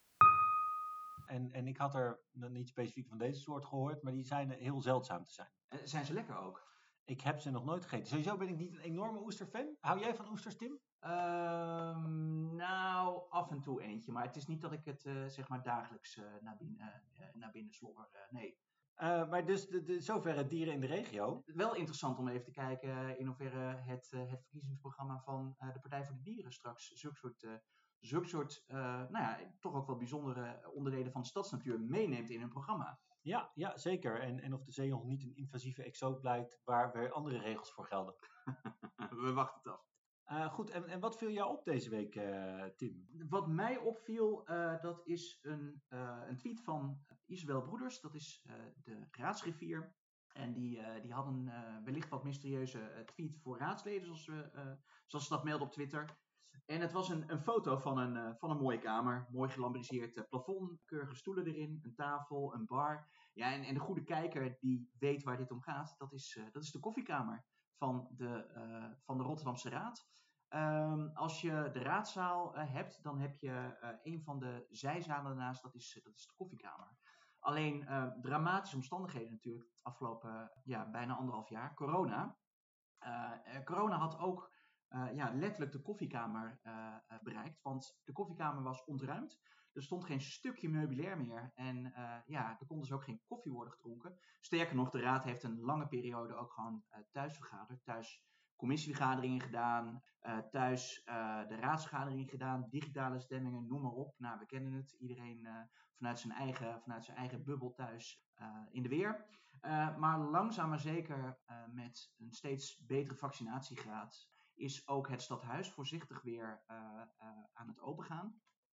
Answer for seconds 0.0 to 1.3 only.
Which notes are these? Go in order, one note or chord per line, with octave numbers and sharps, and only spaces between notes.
D#6